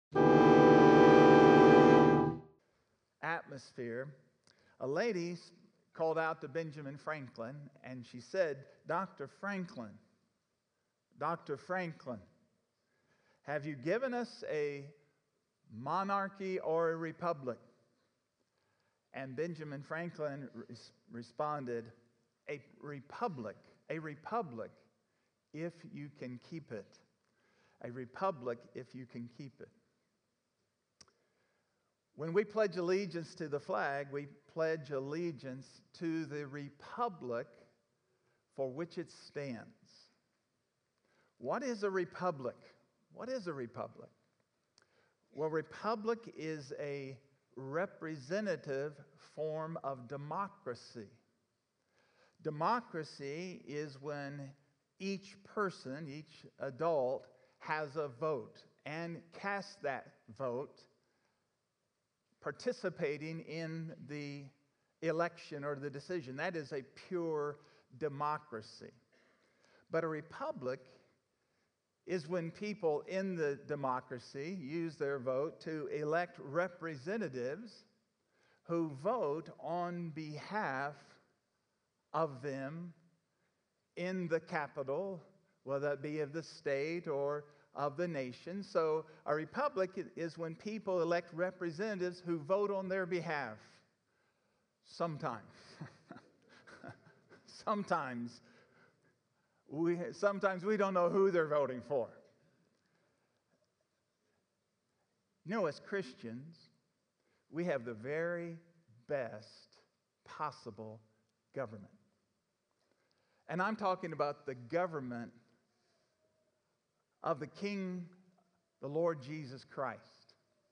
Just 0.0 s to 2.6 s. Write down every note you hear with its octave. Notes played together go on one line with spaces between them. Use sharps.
D#2 B2 D3 E3 B3 G4